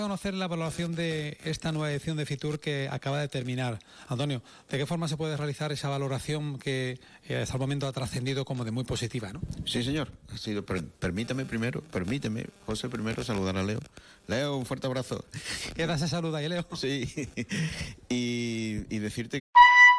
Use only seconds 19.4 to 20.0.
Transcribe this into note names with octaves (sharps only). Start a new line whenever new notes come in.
B5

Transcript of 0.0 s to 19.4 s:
a conocer la valoración de esta nueva edición de Fitur que acaba de terminar. Antonio, ¿de qué forma se puede realizar esa valoración que eh, hasta el momento ha trascendido como de muy positiva? ¿no? Sí, señor. Ha sido, permítame primero, permíteme, José, primero saludar a Leo. Leo, un fuerte abrazo. Queda se saluda y Leo. Sí. Y, y, decirte